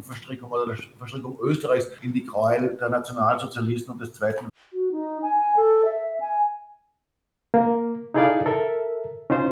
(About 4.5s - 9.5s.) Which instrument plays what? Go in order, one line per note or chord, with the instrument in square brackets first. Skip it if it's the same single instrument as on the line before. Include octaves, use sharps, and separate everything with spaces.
[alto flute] F#4
D#4
G#5
A4
E5
G#5
[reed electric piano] A#3
D#4 E4 G#4 A4 D5 F5
A4 A#4 E5
C#4 D#4 F4 C5